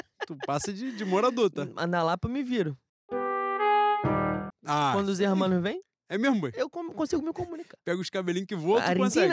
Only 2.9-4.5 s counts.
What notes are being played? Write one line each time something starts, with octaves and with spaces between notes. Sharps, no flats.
B3 G4
G#4
D#1 G3 D#4 D6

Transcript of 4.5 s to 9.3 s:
Ah, Quando os hermanos vêm... É mesmo, boi? Eu consigo me comunicar. Pega os cabelinhos que voam, tu Argentina, consegue.